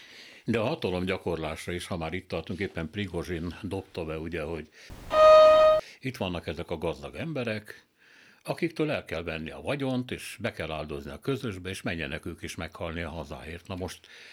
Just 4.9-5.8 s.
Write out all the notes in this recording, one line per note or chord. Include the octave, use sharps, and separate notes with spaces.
D#5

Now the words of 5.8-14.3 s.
itt vannak ezek a gazdag emberek, akiktől el kell venni a vagyont, és be kell áldozni a közösbe, és menjenek ők is meghalni a hazáért. Na most